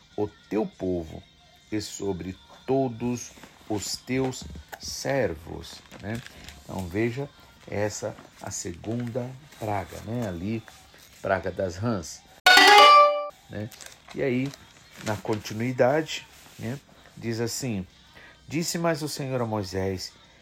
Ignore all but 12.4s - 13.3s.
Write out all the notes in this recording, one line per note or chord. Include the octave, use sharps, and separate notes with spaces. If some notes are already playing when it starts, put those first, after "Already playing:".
F#5
G4
G#4
D5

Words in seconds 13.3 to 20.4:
Né? E aí, na continuidade, né, diz assim: Disse mais o Senhor a Moisés: